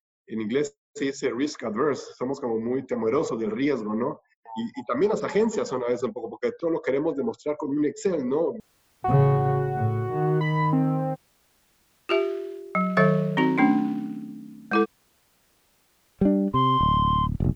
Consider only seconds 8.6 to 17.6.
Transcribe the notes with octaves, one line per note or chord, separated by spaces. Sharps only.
A1 C#3 F#4
A2
D#3
B5
C4
F4 G4 E5
F#3
D#3 F#3 A4 E5
C4 D#4 F#4
A3 C#4 D4
G#3 E4 A4
G3 D4
C3 C6
D1
F1 B1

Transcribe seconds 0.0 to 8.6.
en inglés se dice risk adverse, somos como muy temerosos del riesgo, ¿no? Y, también las agencias son a veces un poco, porque todo lo queremos demostrar con un Excel, ¿no?